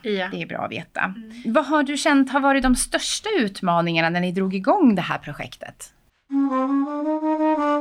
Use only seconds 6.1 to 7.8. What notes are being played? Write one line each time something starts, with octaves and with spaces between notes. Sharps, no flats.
C#4
C4
C#4
D4
D#4
D#4
D#4
D4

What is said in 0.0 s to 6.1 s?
ja. Det är bra att veta. Mm. Vad har du känt har varit de största utmaningarna när ni drog igång det här projektet?